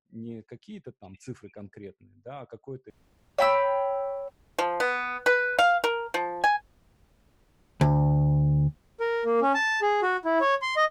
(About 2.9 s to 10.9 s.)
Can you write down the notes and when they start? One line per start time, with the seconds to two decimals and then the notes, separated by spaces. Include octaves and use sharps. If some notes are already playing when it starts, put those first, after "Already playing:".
3.38 C#5 G5 B5 E6
4.58 F3
4.80 B3
5.26 B4
5.59 F5
5.84 A#4
6.14 F3
6.44 G#5
7.81 D2
9.00 A#4
9.25 A#3
9.42 C#4
9.54 A5
9.82 G#4
10.03 F#4
10.25 E4
10.41 C#5
10.62 C6
10.77 D#5